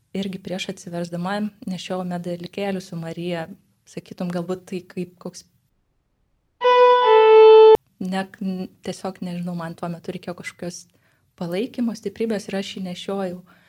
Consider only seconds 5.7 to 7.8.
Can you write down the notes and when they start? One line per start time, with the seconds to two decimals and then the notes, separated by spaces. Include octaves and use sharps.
6.62 B4
7.03 A4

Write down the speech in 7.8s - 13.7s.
ne, tiesiog nežinau, man tuo metu reikėjo kažkokios palaikymo, stiprybės ir aš jį nešiojau.